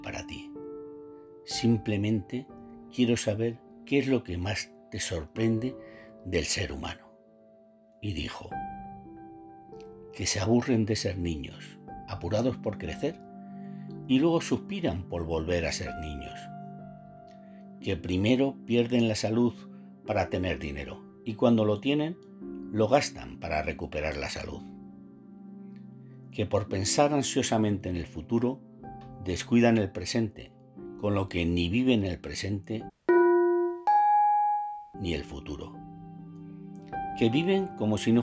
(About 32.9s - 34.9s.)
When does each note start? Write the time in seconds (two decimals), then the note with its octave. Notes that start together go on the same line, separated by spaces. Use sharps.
33.09 F4
33.87 G#5